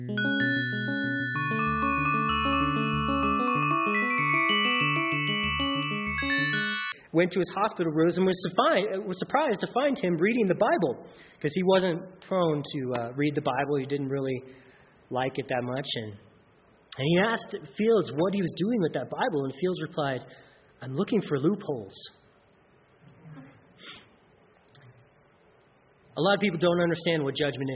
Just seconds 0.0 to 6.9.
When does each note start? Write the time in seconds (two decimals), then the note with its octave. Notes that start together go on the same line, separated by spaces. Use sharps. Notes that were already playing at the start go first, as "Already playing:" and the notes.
Already playing: B2
0.09 G#3
0.17 F#6
0.25 C#4
0.40 B2 A6
0.56 B2
0.73 G#3
0.88 C#4
1.04 B2
1.20 B2
1.35 D3 C#6
1.51 A3
1.59 D6
1.66 D2
1.82 C#4 C#6
1.98 D3
2.05 D6
2.14 A3
2.29 D2 E6
2.44 C#4 E6
2.53 D6
2.60 D3
2.76 A3
2.93 D2
3.08 C#4
3.23 G#3 D6
3.39 B3
3.48 C#6
3.55 D3
3.63 D6
3.71 E4 C#6
3.86 G#3
3.94 B6
4.02 B3
4.10 D7
4.18 D3 C#7
4.30 C#7
4.33 E4 D7
4.49 G#3 F#7
4.65 B3 E7
4.80 D3 E7
4.96 E4 D7
5.12 D3 E7
5.27 G#3 F#7
5.43 D2 E7
5.59 C#4 F#7
5.75 D3
5.83 E7
5.91 G#3
6.07 D2 C#7
6.18 C#4 G#6
6.30 A6
6.38 D3
6.53 G#3 F#6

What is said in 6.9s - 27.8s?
went to his hospital rooms and was, find, was surprised to find him reading the Bible because he wasn't prone to uh, read the Bible. He didn't really like it that much. And, and he asked Fields what he was doing with that Bible, and Fields replied, I'm looking for loopholes. A lot of people don't understand what judgment